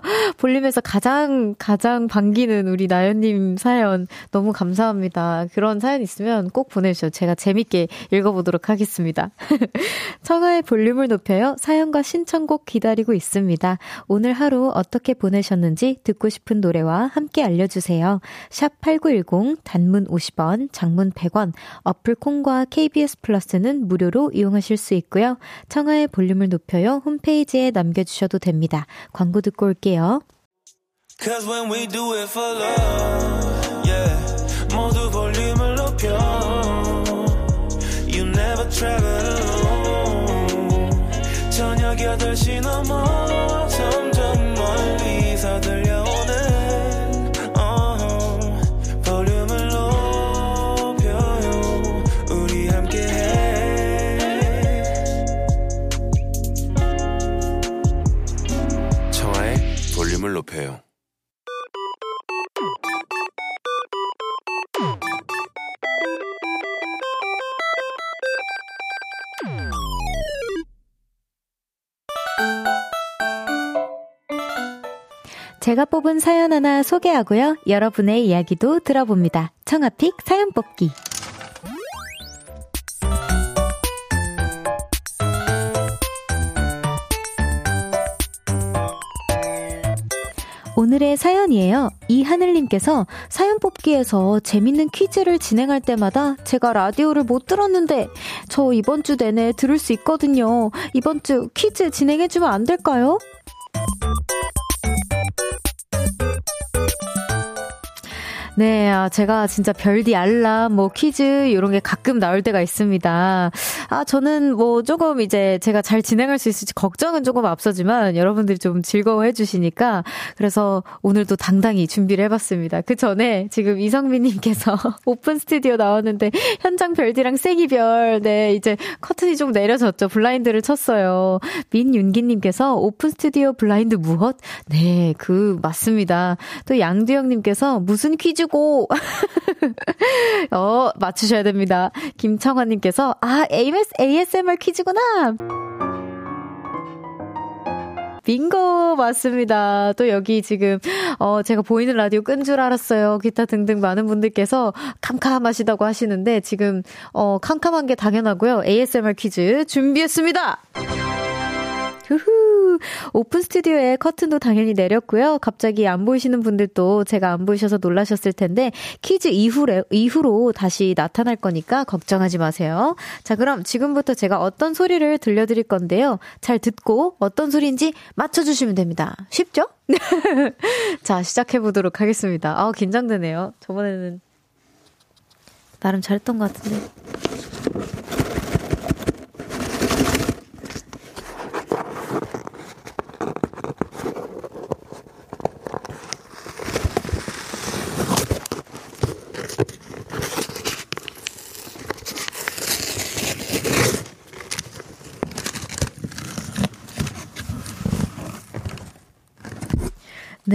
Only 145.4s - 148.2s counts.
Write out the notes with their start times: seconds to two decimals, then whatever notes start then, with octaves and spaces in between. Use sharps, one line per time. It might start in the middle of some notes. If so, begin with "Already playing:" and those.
Already playing: A#2 A#3
145.50 C#6
145.80 F#2 D6
146.26 D3 C#6
146.65 C#6
146.74 E3 C6
147.04 B5
147.20 G#2
147.36 A#5
147.66 F2 G#5
147.97 F5